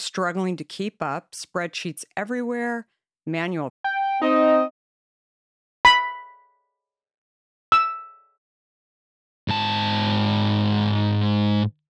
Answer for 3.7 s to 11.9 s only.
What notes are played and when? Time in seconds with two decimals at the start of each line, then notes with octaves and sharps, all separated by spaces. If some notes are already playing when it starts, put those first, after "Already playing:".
3.84 G5
4.22 C4 D#4 D#5
5.85 B5
7.72 E6
9.48 G#2 A5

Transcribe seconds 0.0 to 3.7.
struggling to keep up, spreadsheets everywhere, manual